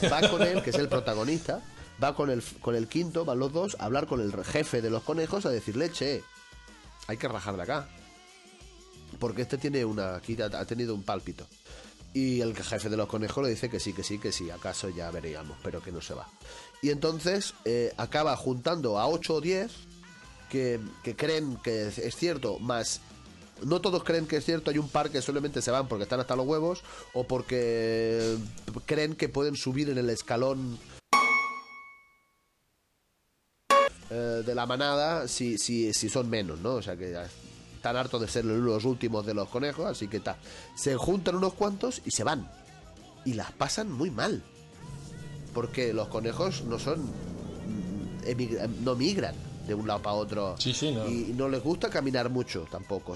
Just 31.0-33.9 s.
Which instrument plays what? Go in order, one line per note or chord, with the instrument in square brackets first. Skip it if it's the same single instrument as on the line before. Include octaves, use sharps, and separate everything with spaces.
[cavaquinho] C#6
C#5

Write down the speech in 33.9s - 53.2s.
eh, de la manada si, si, si son menos, ¿no? O sea que están hartos de ser los últimos de los conejos, así que está. Se juntan unos cuantos y se van. Y las pasan muy mal. Porque los conejos no son. mm, no migran de un lado para otro. Sí, sí, no. Y no les gusta caminar mucho tampoco.